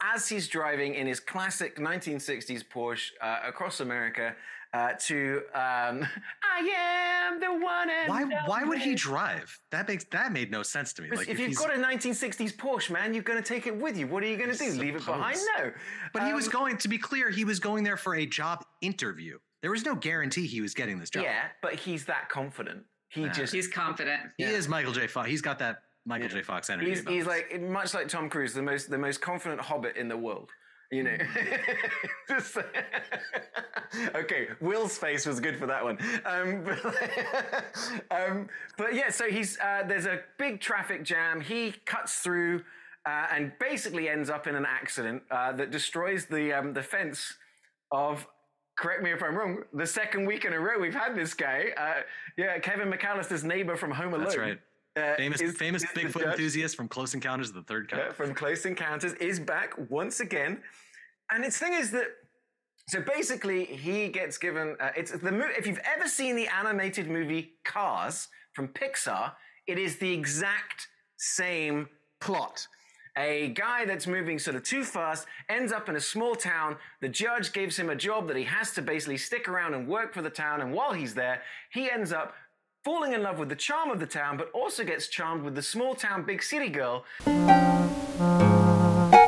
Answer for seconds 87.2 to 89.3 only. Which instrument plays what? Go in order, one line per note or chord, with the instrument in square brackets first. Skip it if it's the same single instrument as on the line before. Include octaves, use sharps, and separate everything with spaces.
[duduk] F3 [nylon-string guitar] D4
[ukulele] C#4 G5
[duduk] F3
[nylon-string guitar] G#2
[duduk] A#4 [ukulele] F#5 G#5